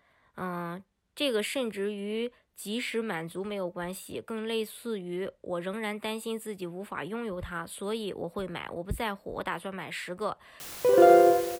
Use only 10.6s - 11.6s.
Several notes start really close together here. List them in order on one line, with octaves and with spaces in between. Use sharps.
B4 G4 C5 F4 F5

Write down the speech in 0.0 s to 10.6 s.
嗯。这个甚至于及时满足没有关系，更类似于我仍然担心自己无法拥有它，所以我会买。我不在乎，我打算买十个。